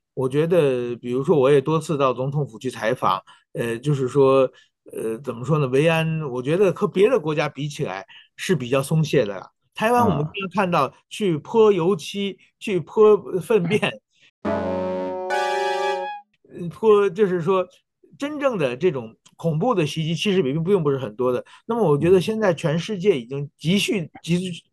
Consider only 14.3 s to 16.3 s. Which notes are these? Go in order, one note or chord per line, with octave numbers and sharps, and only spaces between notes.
F#2 C3 G#3 D4 E4
F#3
G4 D5 F#5 G#5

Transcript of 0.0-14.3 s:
我觉得，比如说，我也多次到总统府去采访，呃，就是说，呃，怎么说呢？维安，我觉得和别的国家比起来是比较松懈的了。台湾，我们经常看到去泼油漆、去泼粪便，